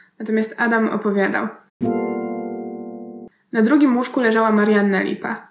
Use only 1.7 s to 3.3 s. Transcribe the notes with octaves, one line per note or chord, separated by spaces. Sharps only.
G3 A#3 B3 F4 A4 F5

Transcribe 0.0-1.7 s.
Natomiast Adam opowiadał.